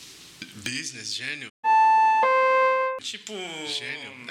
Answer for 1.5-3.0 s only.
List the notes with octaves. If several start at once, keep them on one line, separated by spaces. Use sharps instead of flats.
A5
C5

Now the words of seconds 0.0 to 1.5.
Business, gênio.